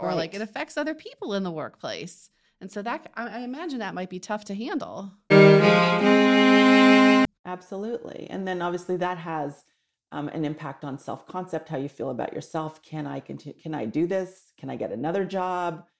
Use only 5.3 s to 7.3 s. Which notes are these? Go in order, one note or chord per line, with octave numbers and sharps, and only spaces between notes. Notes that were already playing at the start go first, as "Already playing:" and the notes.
Already playing: D#3 G3
F3 G#3
G#3 C4